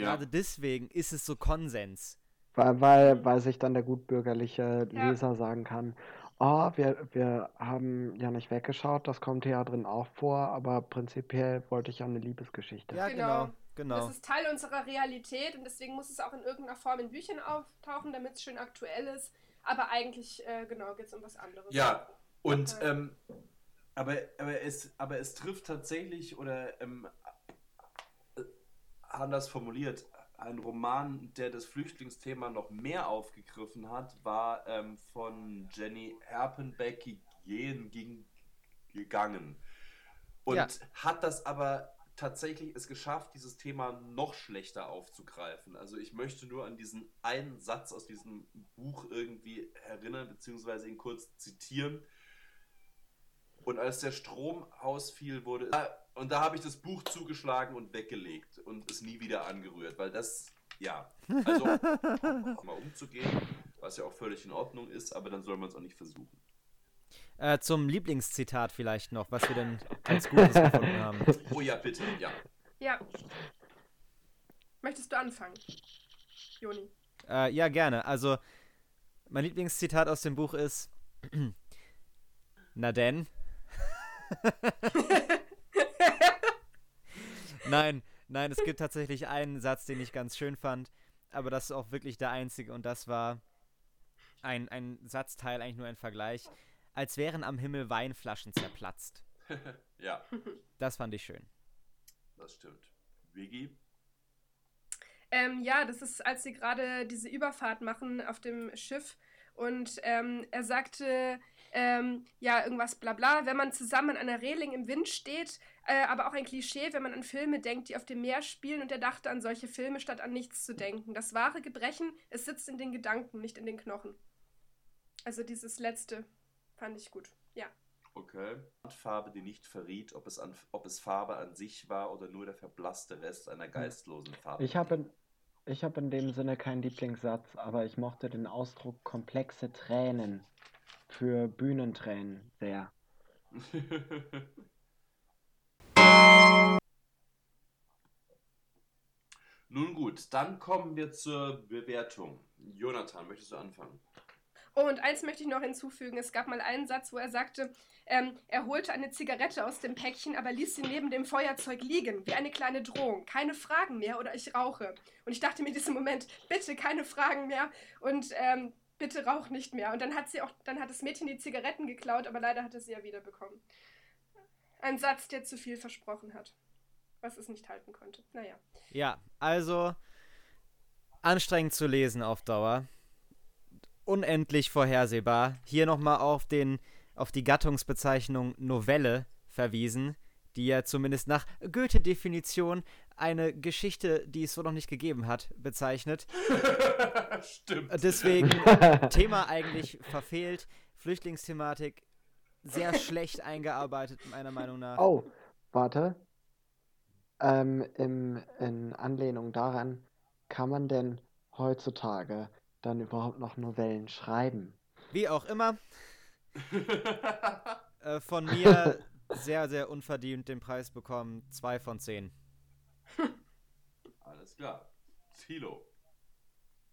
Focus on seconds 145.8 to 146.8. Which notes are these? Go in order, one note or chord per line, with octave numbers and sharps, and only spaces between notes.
F#3 G#3 C6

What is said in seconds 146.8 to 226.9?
Nun gut, dann kommen wir zur Bewertung. Jonathan, möchtest du anfangen? Und eins möchte ich noch hinzufügen. Es gab mal einen Satz, wo er sagte, ähm, er holte eine Zigarette aus dem Päckchen, aber ließ sie neben dem Feuerzeug liegen, wie eine kleine Drohung. Keine Fragen mehr oder ich rauche. Und ich dachte mir in diesem Moment, bitte keine Fragen mehr und ähm, bitte rauch nicht mehr. Und dann hat sie auch, dann hat das Mädchen die Zigaretten geklaut, aber leider hat er sie ja wiederbekommen. Ein Satz, der zu viel versprochen hat, was es nicht halten konnte. Naja. Ja, also anstrengend zu lesen auf Dauer unendlich vorhersehbar. Hier nochmal auf, auf die Gattungsbezeichnung Novelle verwiesen, die ja zumindest nach Goethe-Definition eine Geschichte, die es so noch nicht gegeben hat, bezeichnet. Stimmt. Deswegen Thema eigentlich verfehlt, Flüchtlingsthematik sehr schlecht eingearbeitet, meiner Meinung nach. Oh, warte. Ähm, im, in Anlehnung daran, kann man denn heutzutage dann überhaupt noch Novellen schreiben? Wie auch immer. äh, von mir sehr, sehr unverdient den Preis bekommen. Zwei von zehn. Alles klar. Thilo.